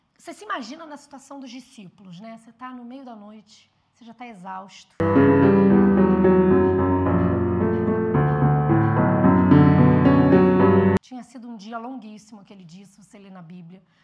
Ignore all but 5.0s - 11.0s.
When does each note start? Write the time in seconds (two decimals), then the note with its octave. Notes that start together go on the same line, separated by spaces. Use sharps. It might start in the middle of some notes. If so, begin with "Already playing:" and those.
Already playing: G2 E3
5.15 C#3
5.42 G3
5.70 E2
5.97 F#3
6.24 F#3
6.51 F#2
6.79 F#2
7.06 A#1
7.33 A#1
7.60 A3
7.87 A3
8.14 D2
8.42 D2
8.69 A2
8.97 B1
9.24 F#2
9.51 D3
9.78 B2
10.05 C#4
10.32 F#3
10.59 G2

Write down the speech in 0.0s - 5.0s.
Você se imagina na situação dos discípulos, né? Você está no meio da noite. Você já está exausto.